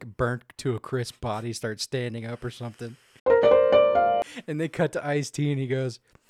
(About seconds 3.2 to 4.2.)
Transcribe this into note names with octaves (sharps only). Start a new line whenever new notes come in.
C5
A#4
D5
C5
D5
F5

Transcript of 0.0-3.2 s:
burnt to a crisp body start standing up or something,